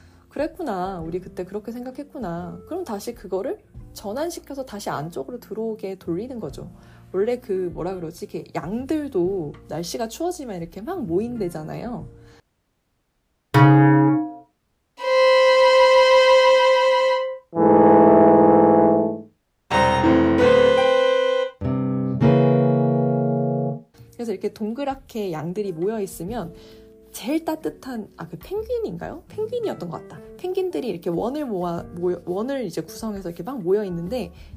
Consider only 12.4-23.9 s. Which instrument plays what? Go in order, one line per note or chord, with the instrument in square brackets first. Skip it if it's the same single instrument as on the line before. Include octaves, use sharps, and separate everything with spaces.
[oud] C#3 [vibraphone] D#4
[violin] C5 B5
[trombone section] G#2 E3 A3
[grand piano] E1 C2 [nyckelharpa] C5 A#5
[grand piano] F1 E3 [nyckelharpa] C4
[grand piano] D1 B3 [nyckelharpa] B4 C5
[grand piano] G5
[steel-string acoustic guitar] G2 C3
C#3 E3 A#3 C#4 G#4 B4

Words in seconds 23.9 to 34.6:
그래서 이렇게 동그랗게 양들이 모여 있으면 제일 따뜻한 아 그 펭귄인가요? 펭귄이었던 것 같다. 펭귄들이 이렇게 원을 모아 모여, 원을 이제 구성해서 이렇게 막 모여 있는데